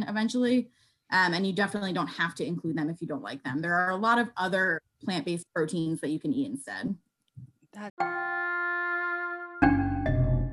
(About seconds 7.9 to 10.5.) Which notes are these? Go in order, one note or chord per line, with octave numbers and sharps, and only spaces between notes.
F4 G5
F#1 C#4 D4 G5
F1 B2 D#5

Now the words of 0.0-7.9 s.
eventually. Um, and you definitely don't have to include them if you don't like them. There are a lot of other plant based proteins that you can eat instead. That's